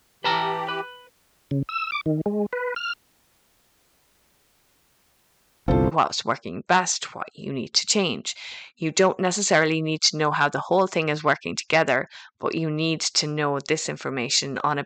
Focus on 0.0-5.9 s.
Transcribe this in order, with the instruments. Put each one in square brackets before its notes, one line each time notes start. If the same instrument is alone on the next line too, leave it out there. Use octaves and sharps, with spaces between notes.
[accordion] E3 G4 [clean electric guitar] B4 A5 A#5
[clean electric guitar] B4
[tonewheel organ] C#3
E6
D6
D#3
G#3
B4
F6
[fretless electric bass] G1 C2 [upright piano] F4 A4 C5